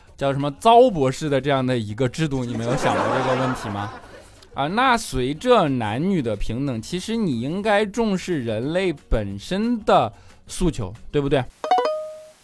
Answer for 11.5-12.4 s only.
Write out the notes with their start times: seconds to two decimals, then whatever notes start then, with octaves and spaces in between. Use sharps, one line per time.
11.64 D#5
11.71 F#5
11.78 B4
11.85 D#5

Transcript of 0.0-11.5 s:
叫什么糟粕式的这样的一个制度？你没有想过这个问题吗？啊，那随着男女的平等，其实你应该重视人类本身的诉求，对不对？